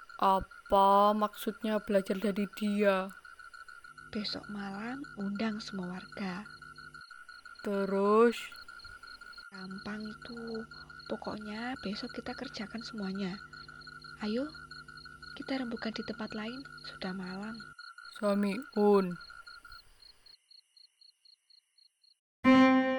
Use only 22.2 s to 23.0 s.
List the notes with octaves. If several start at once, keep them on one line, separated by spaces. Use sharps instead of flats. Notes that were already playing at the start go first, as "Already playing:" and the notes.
C4